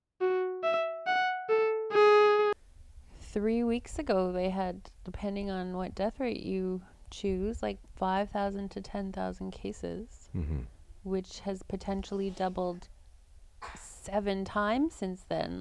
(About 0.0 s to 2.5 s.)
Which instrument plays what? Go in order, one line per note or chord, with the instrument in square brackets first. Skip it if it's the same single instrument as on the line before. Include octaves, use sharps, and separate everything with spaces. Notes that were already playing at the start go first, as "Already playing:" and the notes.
[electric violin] F#4
E5
F#5
A4
G#4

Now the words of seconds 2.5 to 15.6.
three weeks ago they had, depending on what death rate you choose, like five thousand to ten thousand cases Mm-hmm. which has potentially doubled seven times since then.